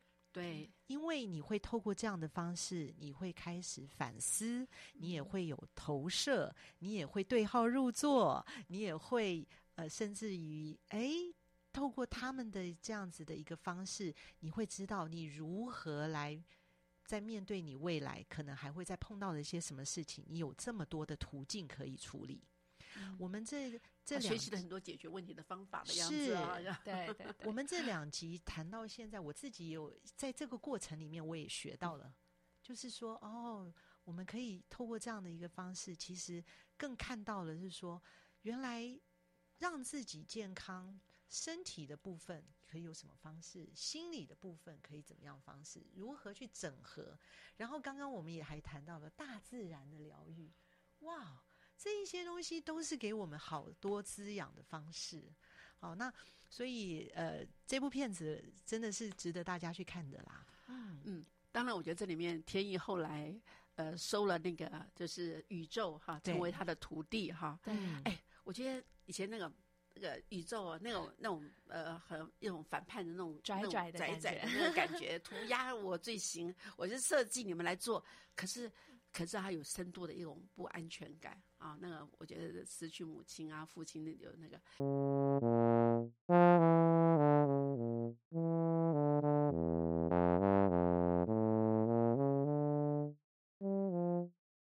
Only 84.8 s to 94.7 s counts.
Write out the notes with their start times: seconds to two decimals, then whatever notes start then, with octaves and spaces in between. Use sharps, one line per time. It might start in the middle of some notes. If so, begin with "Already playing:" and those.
Already playing: C#3
85.42 A#2
86.30 F3
86.59 E3
87.17 D3
87.46 C#3
87.76 A#2
88.34 E3
88.93 D3
89.22 D3
89.51 E2
90.10 F2
90.39 G2
90.69 F2
91.27 A2
91.86 A#2
92.16 C#3
92.45 D3
93.62 G3
93.91 F3